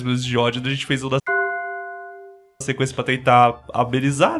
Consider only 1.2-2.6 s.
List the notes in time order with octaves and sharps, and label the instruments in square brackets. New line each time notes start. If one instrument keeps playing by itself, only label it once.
[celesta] G4 F5 C6 F#6 C7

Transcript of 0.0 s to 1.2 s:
minutos de ódio, daí a gente fez o da